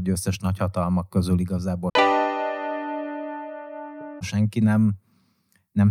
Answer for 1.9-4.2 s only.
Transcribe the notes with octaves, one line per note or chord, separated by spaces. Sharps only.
D4 G4 B4 D#5 A5